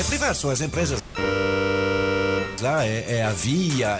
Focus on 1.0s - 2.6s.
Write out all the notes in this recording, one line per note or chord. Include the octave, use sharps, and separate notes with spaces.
G2 A#4 E6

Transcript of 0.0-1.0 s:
é privado, são as empresas